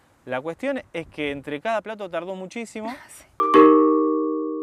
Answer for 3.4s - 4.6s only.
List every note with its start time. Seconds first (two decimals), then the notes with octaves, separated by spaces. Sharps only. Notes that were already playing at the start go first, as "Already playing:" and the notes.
Already playing: D#4 G4 A#4 D6
3.54 D#4 G4 A#4 C#6